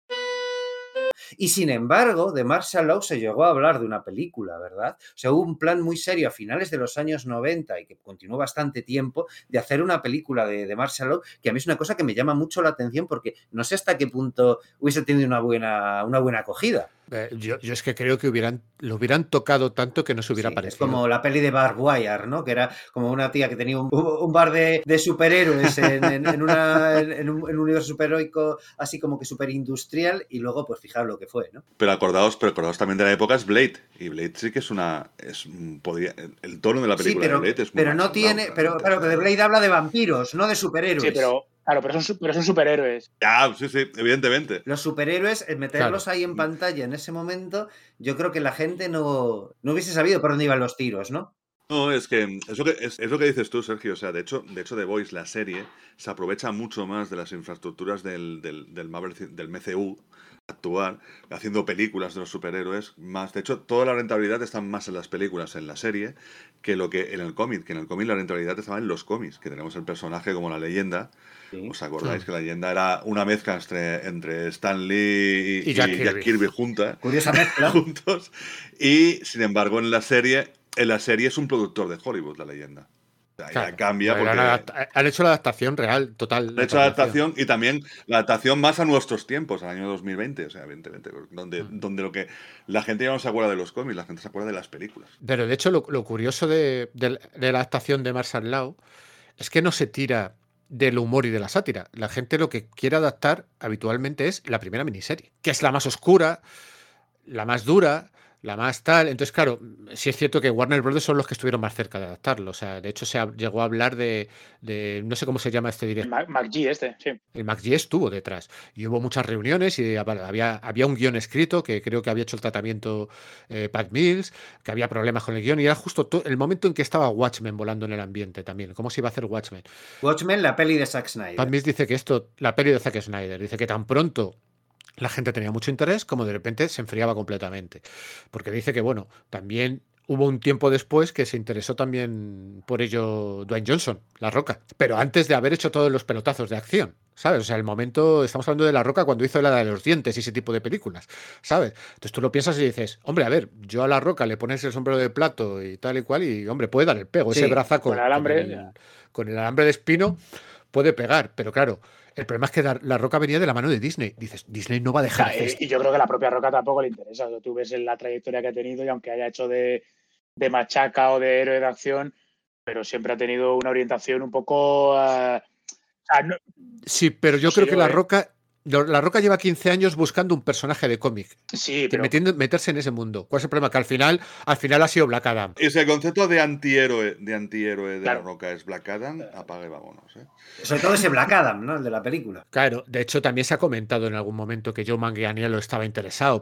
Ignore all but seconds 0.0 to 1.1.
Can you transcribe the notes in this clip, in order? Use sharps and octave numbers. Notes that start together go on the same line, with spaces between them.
B4
C5